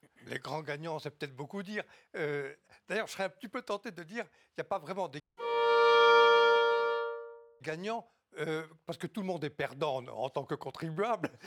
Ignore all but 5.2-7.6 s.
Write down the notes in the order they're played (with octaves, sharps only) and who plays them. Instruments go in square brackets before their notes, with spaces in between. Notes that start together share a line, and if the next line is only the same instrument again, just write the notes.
[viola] A#4 D5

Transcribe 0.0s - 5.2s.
les grands gagnants, c'est peut-être beaucoup dire. D'ailleurs, je serais un petit peu tenté de dire qu'il n'y a pas vraiment des